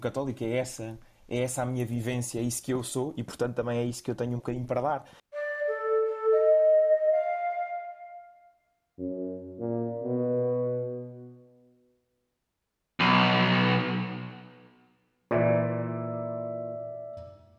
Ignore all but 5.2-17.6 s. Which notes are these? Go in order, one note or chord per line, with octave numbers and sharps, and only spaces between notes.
D5
A4
A4
D#5
F5
F#2
A#2
B2
B1
A#2 E3 D5 E5